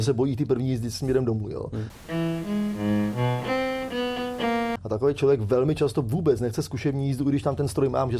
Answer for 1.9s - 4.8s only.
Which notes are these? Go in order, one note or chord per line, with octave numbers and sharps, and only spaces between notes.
E3
G#3
G#2
B2
C4
B3
A#3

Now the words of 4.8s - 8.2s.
A takový člověk velmi často vůbec nechce zkušební jízdu, když tam ten stroj mám, že